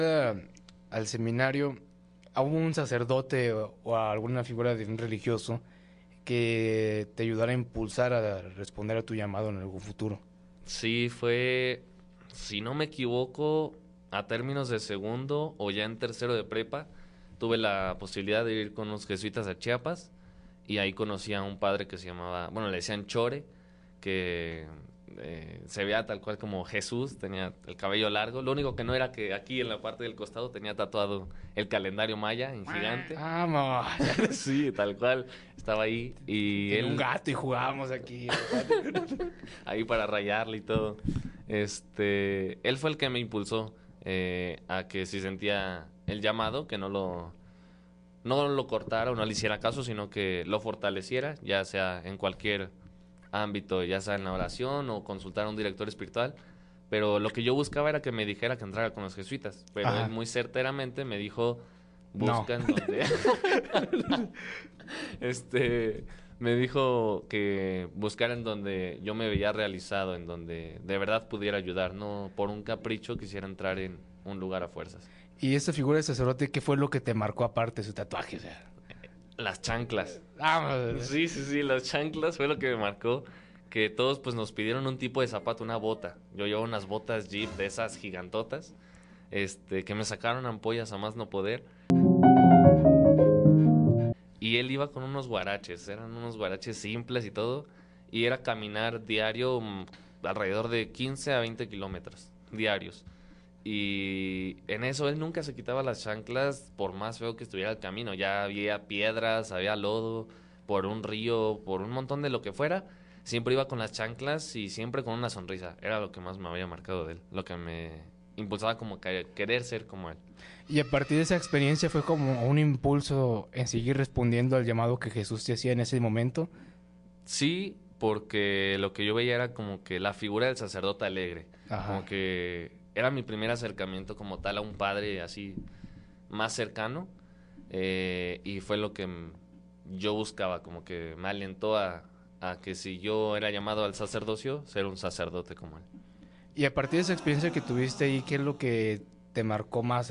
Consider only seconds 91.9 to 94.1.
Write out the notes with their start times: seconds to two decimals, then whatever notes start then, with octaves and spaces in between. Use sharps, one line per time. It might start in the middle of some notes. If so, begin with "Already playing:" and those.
Already playing: C3 F3
92.03 F#3
92.23 C3 F#5
92.36 F#5
92.43 F3
92.51 F5
92.64 D#2 C#5
92.84 C#3 D#5
93.05 D#3 C#5
93.18 C5
93.25 G#3
93.45 D#3
93.65 A#3
93.86 A#2